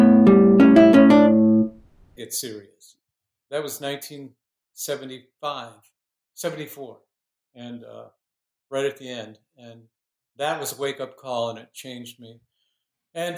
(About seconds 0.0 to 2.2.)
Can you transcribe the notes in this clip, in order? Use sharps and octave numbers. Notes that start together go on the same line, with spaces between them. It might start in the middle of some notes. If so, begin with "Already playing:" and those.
Already playing: A2 B3
G3
A2 C#4
E4
A2 C#4
D4